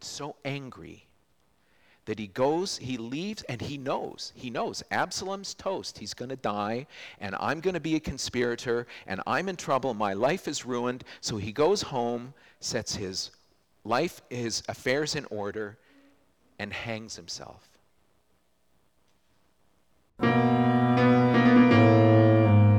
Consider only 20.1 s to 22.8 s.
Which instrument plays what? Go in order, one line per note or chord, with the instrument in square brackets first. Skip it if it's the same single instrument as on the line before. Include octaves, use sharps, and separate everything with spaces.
[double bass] B2 [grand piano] A#3
[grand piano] B3
A#3
B3
A#3
[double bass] A2 [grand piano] A#3
[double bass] G#2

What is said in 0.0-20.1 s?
so angry that he goes, he leaves, and he knows, he knows Absalom's toast. He's going to die, and I'm going to be a conspirator, and I'm in trouble. My life is ruined. So he goes home, sets his life, his affairs in order, and hangs himself.